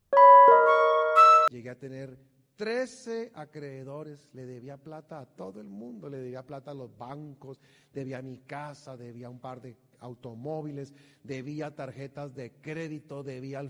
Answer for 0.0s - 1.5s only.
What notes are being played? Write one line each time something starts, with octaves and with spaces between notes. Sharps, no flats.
C#5 B5
A#4 D#5
C#6
E6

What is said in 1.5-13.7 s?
Llegué a tener 13 acreedores. Le debía plata a todo el mundo. Le debía plata a los bancos, debía a mi casa, debía un par de automóviles, debía tarjetas de crédito, debía al